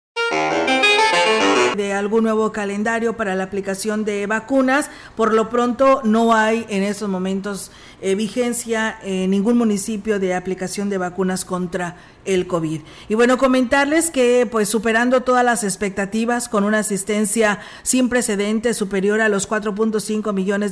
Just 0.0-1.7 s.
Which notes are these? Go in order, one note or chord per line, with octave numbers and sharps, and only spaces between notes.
A#4
D#2
E2
C4
G#4
A4
F3
A3
G2
B2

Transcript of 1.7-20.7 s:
de algún nuevo calendario para la aplicación de vacunas. Por lo pronto no hay en estos momentos eh, vigencia en ningún municipio de aplicación de vacunas contra el COVID. Y bueno, comentarles que pues superando todas las expectativas con una asistencia sin precedentes superior a los 4.5 millones millones